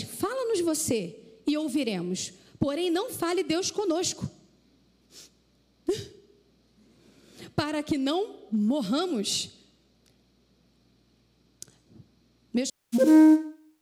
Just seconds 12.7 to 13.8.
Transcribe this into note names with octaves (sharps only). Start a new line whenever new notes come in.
A#3
C5
D#4